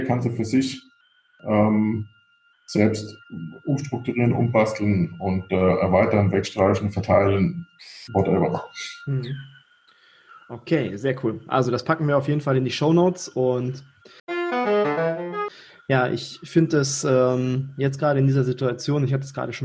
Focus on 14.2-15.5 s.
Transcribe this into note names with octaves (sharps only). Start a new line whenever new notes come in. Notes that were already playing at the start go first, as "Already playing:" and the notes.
F4
B3
G#3
D3
E3
F3
G#4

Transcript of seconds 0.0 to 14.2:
kann sie für sich ähm, selbst umstrukturieren, umbasteln und äh, erweitern, wegstreichen, verteilen, whatever. Mhm. Okay, sehr cool. Also das packen wir auf jeden Fall in die Show Notes und